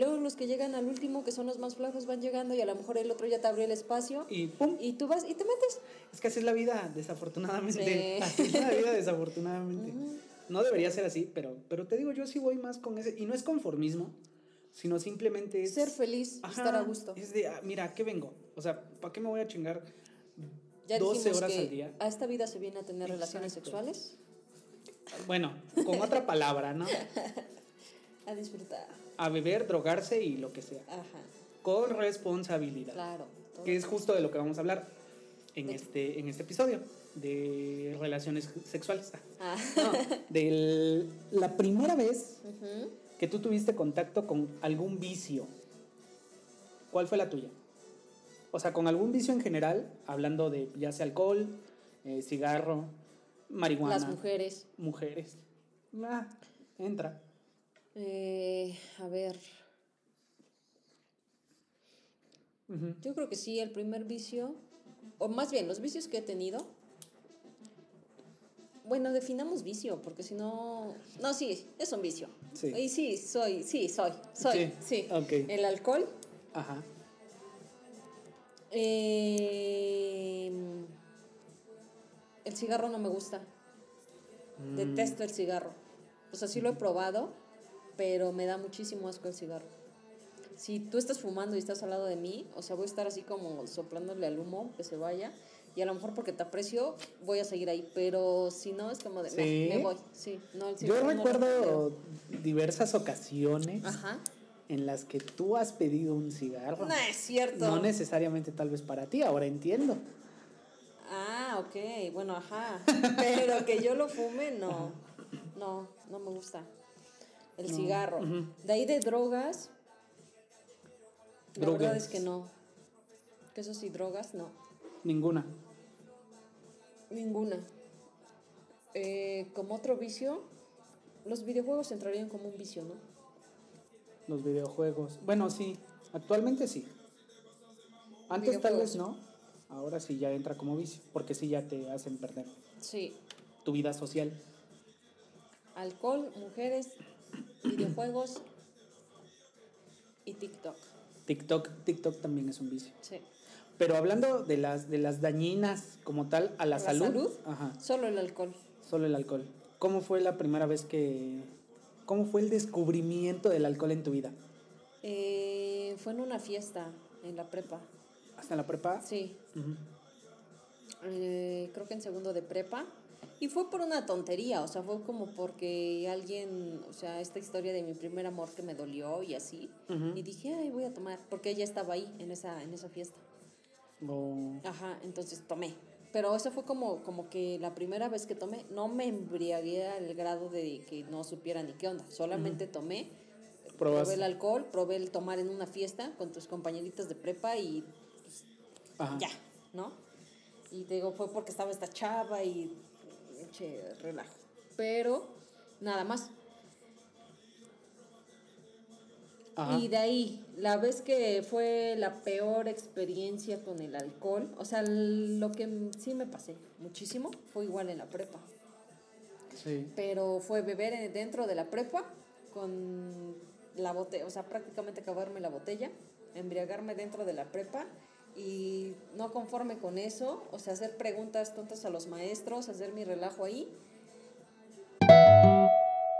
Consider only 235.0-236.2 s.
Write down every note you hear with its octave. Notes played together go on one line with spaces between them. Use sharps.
G5
E3 E5 F#5
G#2
G3